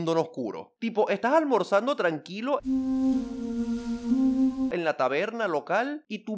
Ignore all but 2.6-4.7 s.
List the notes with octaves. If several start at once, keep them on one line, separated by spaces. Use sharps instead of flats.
C4
A#3
C4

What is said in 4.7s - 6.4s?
en la taberna local y tu